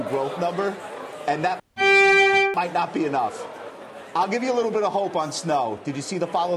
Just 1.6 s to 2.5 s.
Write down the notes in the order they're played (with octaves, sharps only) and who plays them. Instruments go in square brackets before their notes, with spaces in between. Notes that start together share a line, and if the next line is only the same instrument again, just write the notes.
[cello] G4 G5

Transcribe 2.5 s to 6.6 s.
might not be enough. I'll give you a little bit of hope on Snow. Did you see the follow